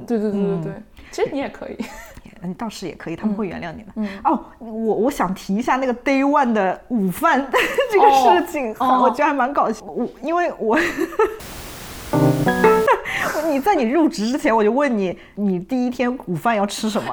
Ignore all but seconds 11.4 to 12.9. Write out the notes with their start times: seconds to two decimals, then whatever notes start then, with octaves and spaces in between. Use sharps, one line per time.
12.13 C3 D#3 D4
12.46 F#3 B3 G#6
12.64 A4